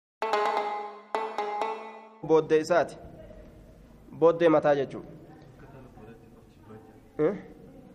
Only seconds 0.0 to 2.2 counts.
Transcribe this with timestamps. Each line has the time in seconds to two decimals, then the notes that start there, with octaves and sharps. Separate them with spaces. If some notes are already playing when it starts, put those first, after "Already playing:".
0.22 A3
0.33 G#3
0.46 A3
0.57 G#3
1.15 A3
1.38 G#3
1.61 A3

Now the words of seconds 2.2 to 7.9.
بود إسات بود متى جتشو